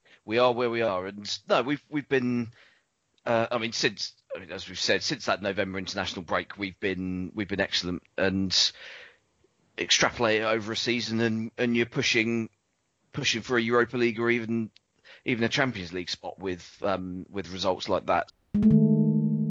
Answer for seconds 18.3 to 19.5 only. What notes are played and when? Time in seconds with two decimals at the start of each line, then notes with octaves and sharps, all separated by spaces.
18.55 G#3
18.63 A3
18.71 D#3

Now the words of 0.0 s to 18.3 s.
we are where we are, and no, we've we've been. Uh, I mean, since I mean, as we've said, since that November international break, we've been we've been excellent, and extrapolate it over a season, and, and you're pushing pushing for a Europa League or even even a Champions League spot with um, with results like that.